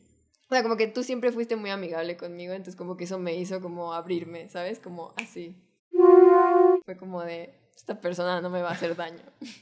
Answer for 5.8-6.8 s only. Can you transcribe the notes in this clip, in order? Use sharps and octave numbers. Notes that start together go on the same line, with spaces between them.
F4 F#4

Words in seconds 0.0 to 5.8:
O sea, como que tú siempre fuiste muy amigable conmigo. Entonces, como que eso me hizo como abrirme, ¿sabes? Como así.